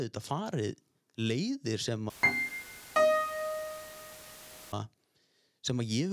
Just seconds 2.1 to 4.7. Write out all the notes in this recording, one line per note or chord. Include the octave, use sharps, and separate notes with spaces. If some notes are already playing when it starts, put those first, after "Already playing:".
C7
D#5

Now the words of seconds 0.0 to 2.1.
auðvitað farið leiðir sem